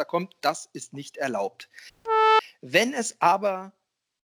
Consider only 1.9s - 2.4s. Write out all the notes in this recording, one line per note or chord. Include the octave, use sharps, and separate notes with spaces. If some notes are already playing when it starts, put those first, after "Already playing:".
A4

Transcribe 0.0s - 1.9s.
da kommt, das ist nicht erlaubt.